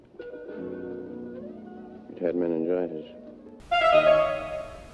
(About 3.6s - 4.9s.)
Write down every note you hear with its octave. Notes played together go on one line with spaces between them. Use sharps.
F5
E5
D#2 D#5
C#5